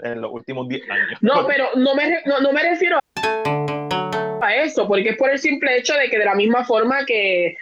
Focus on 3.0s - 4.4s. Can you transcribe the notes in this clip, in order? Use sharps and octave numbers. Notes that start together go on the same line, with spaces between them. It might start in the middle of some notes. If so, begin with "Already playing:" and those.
A5
A3 G#5
D3
D3
F#3
A3